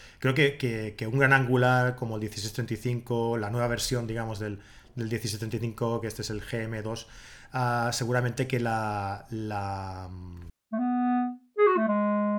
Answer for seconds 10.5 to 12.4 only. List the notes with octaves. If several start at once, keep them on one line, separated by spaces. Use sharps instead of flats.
A3
B3
G#4
F#4
A3
G#3